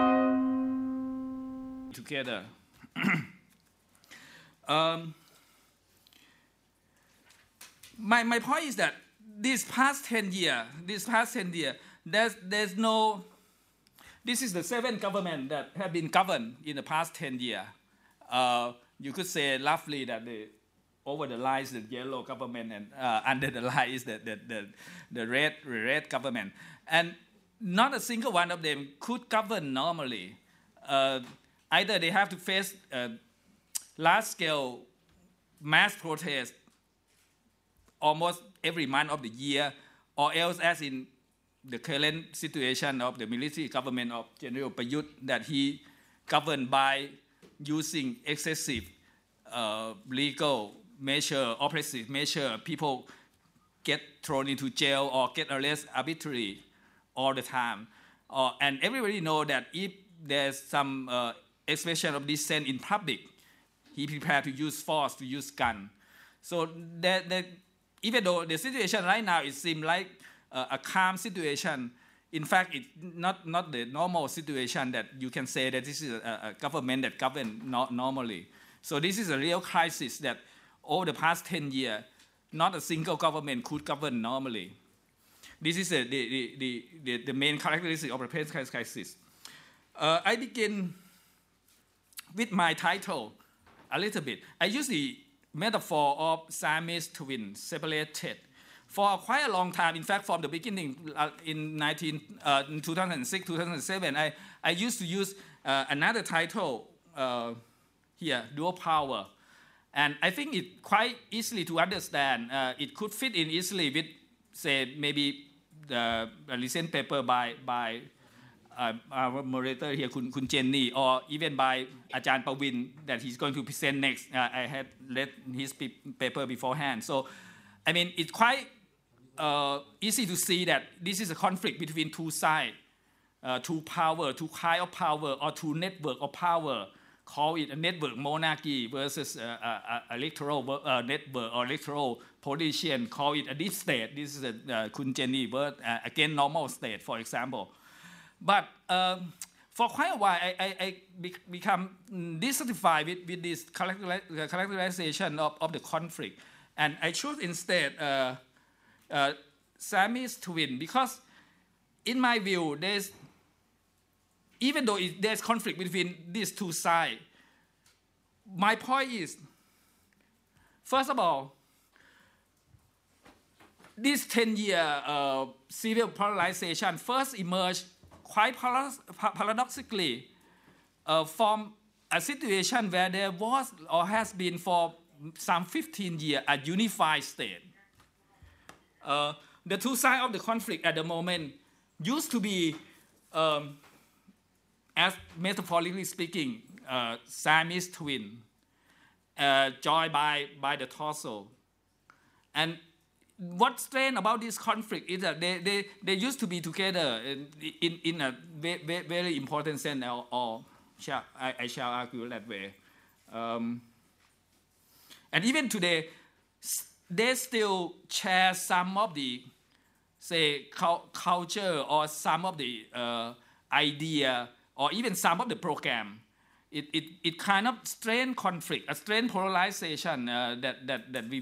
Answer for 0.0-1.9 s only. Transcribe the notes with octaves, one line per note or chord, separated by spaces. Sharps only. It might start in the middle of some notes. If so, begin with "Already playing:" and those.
Already playing: C4 F#4 C5 D#5 F#5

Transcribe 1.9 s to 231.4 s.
together. um, my, my point is that this past 10 year, this past 10 year, there's, there's no, this is the seventh government that have been governed in the past 10 year. Uh, you could say roughly that the, over the line is the yellow government and uh, under the line is the, the, the, the red, red government. And not a single one of them could govern normally. Uh, either they have to face large scale mass protests almost every month of the year, or else as in the current situation of the military government of General Prayut, that he governed by using excessive uh, legal measure, oppressive measure. People get thrown into jail or get arrested arbitrarily all the time. Uh, and everybody know that if there's some uh, expression of dissent in public, he prepared to use force, to use gun. So that, that even though the situation right now it seems like uh, a calm situation, in fact, it's not, not the normal situation that you can say that this is a, a government that governs not normally. So this is a real crisis that over the past 10 years, not a single government could govern normally. This is the, the, the, the, the main characteristic of the present crisis. Uh, I begin with my title a little bit. I use the metaphor of Siamese twins separated for quite a long time. In fact, from the beginning uh, in 19, uh, 2006, 2007, I, I used to use uh, another title uh, here, dual power. And I think it quite easily to understand. Uh, it could fit in easily with, say, maybe the recent paper by, by uh, our moderator here, Kun, Kun Jenny, or even by Ajahn Pawin that he's going to present next. I had read his paper beforehand. So, I mean, it's quite uh, easy to see that this is a conflict between two sides, uh, two power, two kind of power, or two network of power. Call it a network monarchy versus a, a, a electoral uh, network or electoral politician. Call it a deep state. This is a uh, Kun Jenny word uh, again normal state, for example. But um, for quite a while, I, I, I become dissatisfied with, with this characterization of, of the conflict. And I chose instead uh, uh, Siamese twin because, in my view, there's even though it, there's conflict between these two sides, my point is, first of all, this 10 year uh, civil polarization first emerged quite paradoxically uh, from a situation where there was or has been for some 15 years a unified state. Uh, the two sides of the conflict at the moment used to be, um, as metaphorically speaking, uh, Siamese twin, uh, joined by, by the torso. And what's strange about this conflict is that they, they, they used to be together in, in, in a very, very important sense, or, or shall, I, I, shall argue that way. Um, and even today, they still share some of the, say, culture or some of the uh, idea or even some of the program. It, it, it kind of strain conflict, a strain polarization uh, that, that, that we